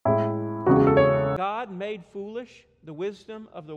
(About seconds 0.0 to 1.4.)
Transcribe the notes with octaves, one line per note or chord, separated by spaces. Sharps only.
A2 G#3 E4
E2 C#3 G#3 F#4
G#4
A4
C#5